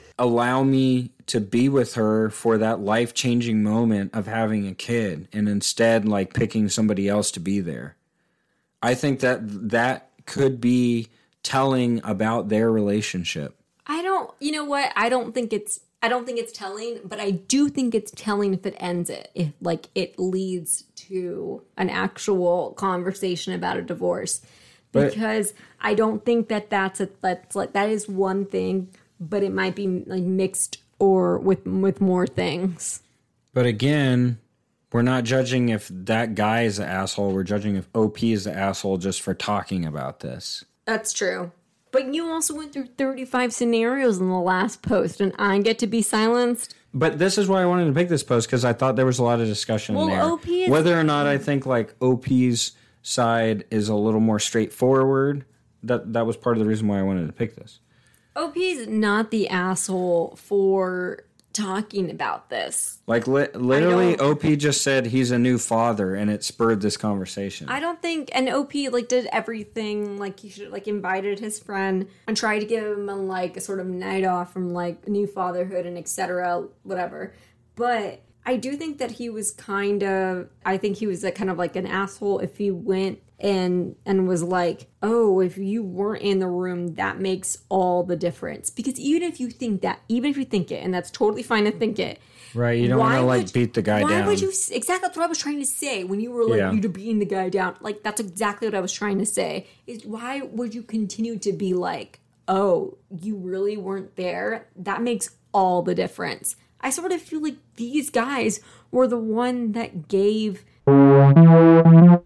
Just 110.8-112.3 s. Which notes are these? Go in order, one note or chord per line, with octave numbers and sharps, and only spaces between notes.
C#3
E3
E3
F3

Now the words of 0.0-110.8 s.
allow me to be with her for that life changing moment of having a kid and instead like picking somebody else to be there. I think that that could be telling about their relationship. I don't. You know what? I don't think it's. I don't think it's telling, but I do think it's telling if it ends it, if like it leads to an actual conversation about a divorce. But- because I don't think that that's a that's like that is one thing, but it might be like mixed or with with more things. But again, we're not judging if that guy is an asshole. We're judging if OP is the asshole just for talking about this. That's true. But you also went through 35 scenarios in the last post, and I get to be silenced. But this is why I wanted to pick this post because I thought there was a lot of discussion Well, there. OP is- Whether or not I think like OP's side is a little more straightforward. That that was part of the reason why I wanted to pick this. OP is not the asshole for talking about this. Like li- literally, OP just said he's a new father, and it spurred this conversation. I don't think and OP like did everything like he should like invited his friend and tried to give him a, like a sort of night off from like new fatherhood and etc. whatever. But I do think that he was kind of I think he was a kind of like an asshole if he went and and was like, "Oh, if you weren't in the room, that makes all the difference." Because even if you think that, even if you think it, and that's totally fine to think it, right? You don't want to like beat the guy why down. would you exactly that's what I was trying to say when you were like Yeah. you to beating the guy down like that's exactly what I was trying to say is why would you continue to be like oh you really weren't there that makes all the difference I sort of feel like these guys were the one that gave